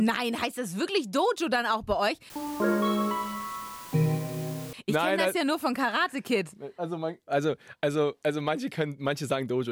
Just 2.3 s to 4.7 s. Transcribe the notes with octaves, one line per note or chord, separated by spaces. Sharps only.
D4
G#3 F4 A#4 C#5
C#6 E6
B5
B2 D#3 C4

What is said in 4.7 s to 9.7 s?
Ich kenne das ja nur von Karate Kid. Also, man, also, also, also manche können, manche sagen Dojo.